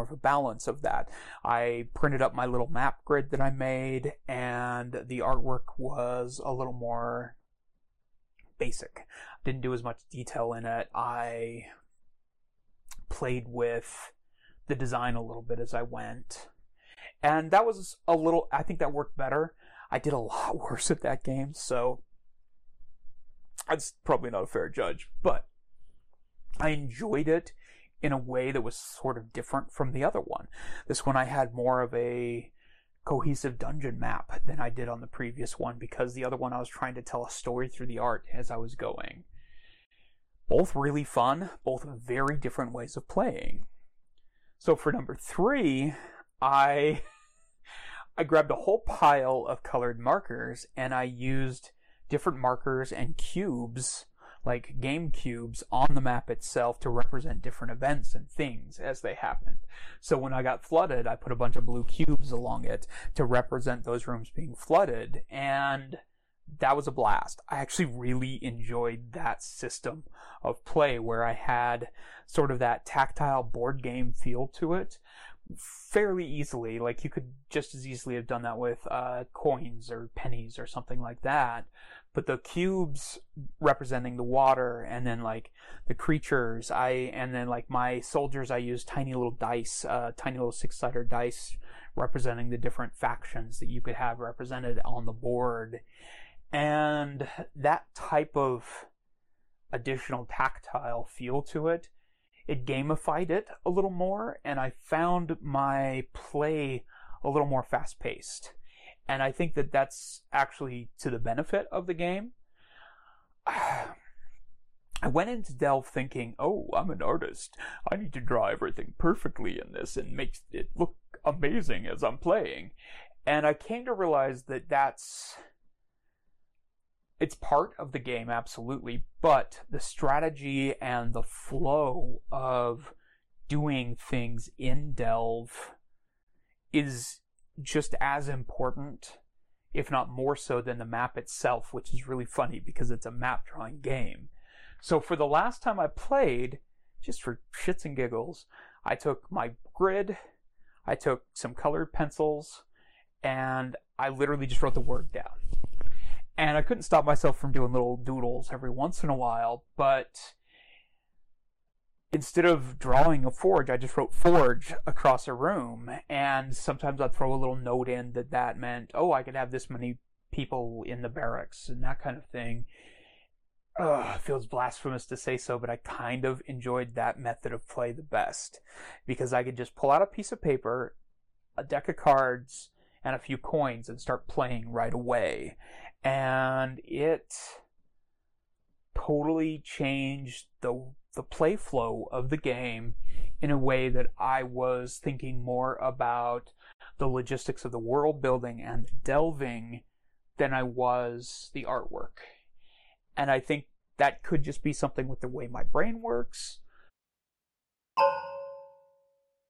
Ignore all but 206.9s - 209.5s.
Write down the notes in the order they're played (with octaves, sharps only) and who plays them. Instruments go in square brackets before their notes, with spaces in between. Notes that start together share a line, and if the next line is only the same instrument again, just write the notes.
[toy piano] C5 C#5 A5 A#5 C6